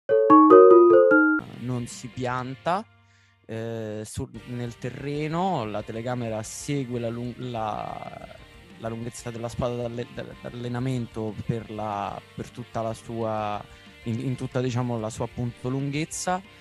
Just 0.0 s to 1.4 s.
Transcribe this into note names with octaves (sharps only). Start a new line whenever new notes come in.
A4 C#5
D#4 C#6
F#4 A#4 C#5 D#6
F4 D#6
A4 C5
D#4 F6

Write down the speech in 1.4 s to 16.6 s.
non si pianta eh, su, nel terreno, la telecamera segue la, la, la lunghezza della spada d'allenamento per, la, per tutta la sua in, in tutta diciamo, la sua appunto lunghezza